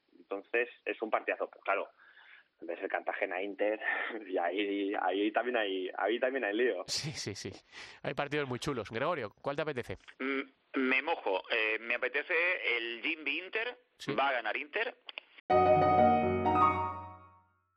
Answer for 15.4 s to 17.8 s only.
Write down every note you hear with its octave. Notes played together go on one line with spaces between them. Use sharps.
F#2 D#5 F#5
D#5 F#5
D#3
D#5 F#5
A#3 D#5 F#5
F#2
D#4 F#5 A#5
D#6
A#5 C#6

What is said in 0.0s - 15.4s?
Entonces es un partidazo. Pero claro, ves el Cartagena Inter y ahí, ahí también hay ahí también hay lío. Sí, sí, sí. Hay partidos muy chulos. Gregorio, ¿cuál te apetece? Mm, me mojo. Eh, me apetece el Jimby Inter. Va a ganar Inter